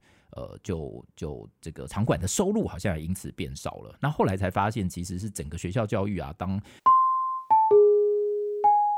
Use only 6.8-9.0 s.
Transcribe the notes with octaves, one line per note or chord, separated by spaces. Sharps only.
C6
A5
G#4
G#5